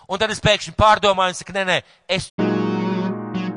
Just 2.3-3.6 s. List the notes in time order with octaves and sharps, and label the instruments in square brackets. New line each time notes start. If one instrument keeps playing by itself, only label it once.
[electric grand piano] A#2 G#3 D#4 F#4 [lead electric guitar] F#3
[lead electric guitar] F#3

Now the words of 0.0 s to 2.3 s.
un tad es pēkšņi pārdomāju un saku, nē, nē, es